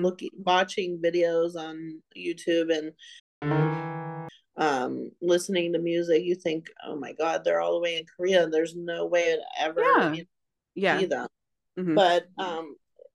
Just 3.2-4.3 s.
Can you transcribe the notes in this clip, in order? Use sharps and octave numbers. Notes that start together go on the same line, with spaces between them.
D3
D#3
E3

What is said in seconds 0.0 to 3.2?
looking watching videos on YouTube and